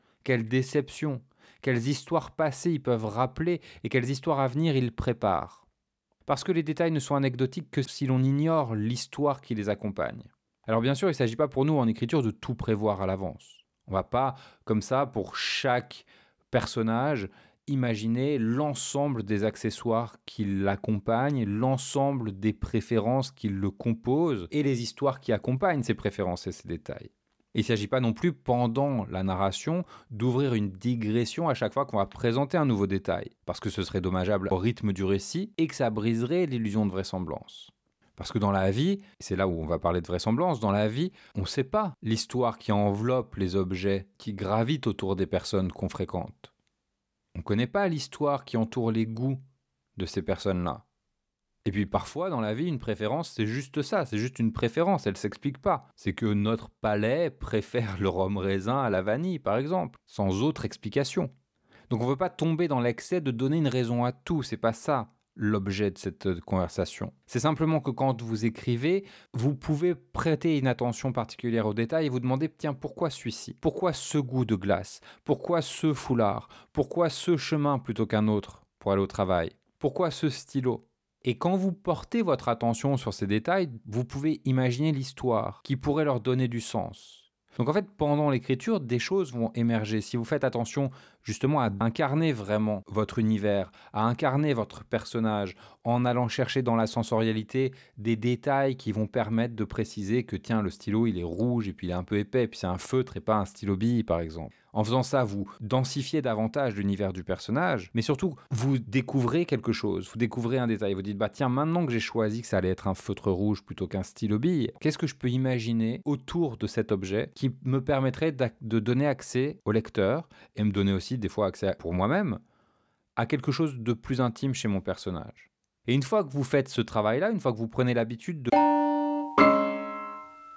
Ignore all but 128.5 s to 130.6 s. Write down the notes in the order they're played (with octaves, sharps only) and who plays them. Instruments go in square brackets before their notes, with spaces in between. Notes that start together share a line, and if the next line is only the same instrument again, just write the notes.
[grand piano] D4 [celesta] G5 A#5
[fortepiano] G#3 C#4 D6 [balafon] D4 D#5 [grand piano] C6 E6 C7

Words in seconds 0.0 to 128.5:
quelles déceptions, quelles histoires passées ils peuvent rappeler et quelles histoires à venir ils préparent. Parce que les détails ne sont anecdotiques que si l'on ignore l'histoire qui les accompagne. Alors bien sûr, il ne s'agit pas pour nous en écriture de tout prévoir à l'avance. On va pas, comme ça, pour chaque personnage, imaginer l'ensemble des accessoires qui l'accompagnent, l'ensemble des préférences qui le composent et les histoires qui accompagnent ces préférences et ces détails il ne s'agit pas non plus, pendant la narration, d'ouvrir une digression à chaque fois qu'on va présenter un nouveau détail, parce que ce serait dommageable au rythme du récit et que ça briserait l'illusion de vraisemblance. Parce que dans la vie, c'est là où on va parler de vraisemblance, dans la vie, on ne sait pas l'histoire qui enveloppe les objets qui gravitent autour des personnes qu'on fréquente. On ne connaît pas l'histoire qui entoure les goûts de ces personnes-là. Et puis parfois, dans la vie, une préférence, c'est juste ça, c'est juste une préférence, elle s'explique pas. C'est que notre palais préfère le rhum raisin à la vanille, par exemple, sans autre explication. Donc on ne veut pas tomber dans l'excès de donner une raison à tout, c'est pas ça l'objet de cette conversation. C'est simplement que quand vous écrivez, vous pouvez prêter une attention particulière aux détails et vous demander tiens pourquoi celui-ci? Pourquoi ce goût de glace? Pourquoi ce foulard? Pourquoi ce chemin plutôt qu'un autre pour aller au travail? Pourquoi ce stylo? Et quand vous portez votre attention sur ces détails, vous pouvez imaginer l'histoire qui pourrait leur donner du sens. Donc en fait, pendant l'écriture, des choses vont émerger. Si vous faites attention justement à incarner vraiment votre univers, à incarner votre personnage, en allant chercher dans la sensorialité des détails qui vont permettre de préciser que tiens, le stylo, il est rouge et puis il est un peu épais, puis c'est un feutre et pas un stylo bille, par exemple. En faisant ça, vous densifiez davantage l'univers du personnage, mais surtout, vous découvrez quelque chose, vous découvrez un détail, vous dites, bah tiens, maintenant que j'ai choisi que ça allait être un feutre rouge plutôt qu'un stylo bille, qu'est-ce que je peux imaginer autour de cet objet qui me permettrait de donner accès au lecteur et me donner aussi des fois accès pour moi-même à quelque chose de plus intime chez mon personnage. Et une fois que vous faites ce travail-là, une fois que vous prenez l'habitude de